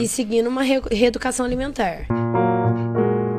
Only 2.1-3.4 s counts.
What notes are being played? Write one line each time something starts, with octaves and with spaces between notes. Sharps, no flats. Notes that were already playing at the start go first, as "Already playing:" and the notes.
Already playing: A#2
F#3 A#3
A#2
G#3 F#4 A#4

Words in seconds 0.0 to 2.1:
E seguindo uma re- reeducação alimentar.